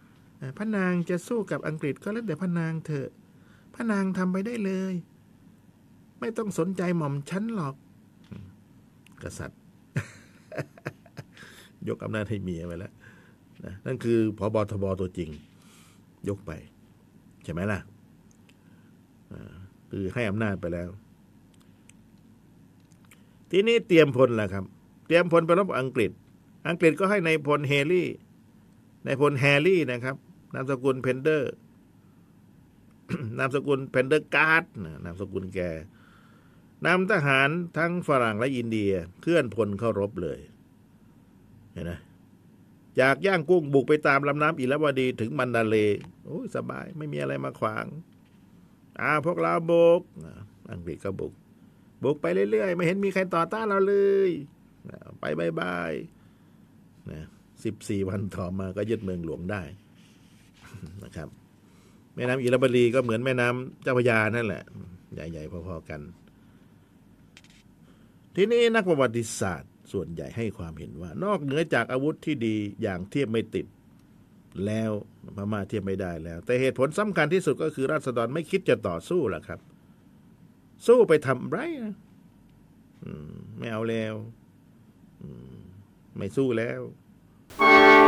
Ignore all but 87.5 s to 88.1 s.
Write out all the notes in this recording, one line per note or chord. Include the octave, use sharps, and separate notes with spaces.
A3 D4 G4 C#6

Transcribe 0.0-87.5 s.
พระนางจะสู้กับอังกฤษก็แล้วแต่พระนางเถอะพระนางทำไปได้เลยไม่ต้องสนใจหม่อมฉันหรอกกษัตริย์ยกอำนาจให้เมียไปแล้วนะนั่นคือพอบอทบตัวจริงยกไปใช่ไหมล่ะคือให้อำนาจไปแล้วทีนี้เตรียมพลแล่ะครับเตรียมพลไปรบอังกฤษอังกฤษก็ให้ในายพลเฮลี่ในายพลแฮร์รี่นะครับนามสกุลเพนเดอร์นามสกุลเพนเดอร์การ์ดนามสกุลแกนำทหารทั้งฝรั่งและอินเดียเคลื่อนพลเข้ารบเลยเห็นไหมจากย่างกุ้งบุกไปตามลำน้ำอิรวดีถึงมันดาเลโอ้ยสบายไม่มีอะไรมาขวางอ่าพวกเราบุกอังกฤษก็บุกบุกไปเรื่อยๆ ไม่เห็นมีใครต่อต้านเราเลยอ่าไปบายบายนะสิบสี่วันต่อมาก็ยึดเมืองหลวงได้นะครับแม่น้ำอิรวดีก็เหมือนแม่น้ำเจ้าพระยานั่นแหละใหญ่ๆพอๆกันทีนี้นักประวัติศาสตร์ส่วนใหญ่ให้ความเห็นว่า นอกเหนือจากอาวุธที่ดีอย่างเทียบไม่ติดแล้วพม่าเทียบไม่ได้แล้ว แต่เหตุผลสำคัญที่สุดก็คือราษฎรไม่คิดจะต่อสู้ล่ะครับสู้ไปทำไรนะไม่เอาแล้วไม่สู้แล้ว